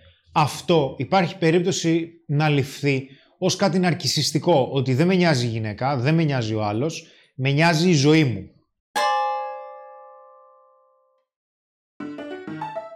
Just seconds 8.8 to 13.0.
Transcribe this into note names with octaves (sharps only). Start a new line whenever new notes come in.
C5 D5 G#5
D3
D4
F#4
D#3
A5
E5